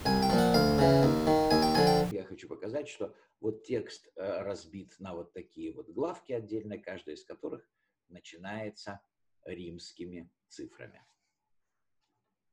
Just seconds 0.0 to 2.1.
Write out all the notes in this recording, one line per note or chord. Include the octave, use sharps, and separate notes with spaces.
C2 G#5
G5
A#2 F3
F#5
D2 F5
C#3 E3
D#2
D#3
D#2 G#5
G5
D3 F3 G#5
G5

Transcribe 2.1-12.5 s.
Я хочу показать, что вот текст э, разбит на вот такие вот главки отдельные, каждая из которых начинается римскими цифрами.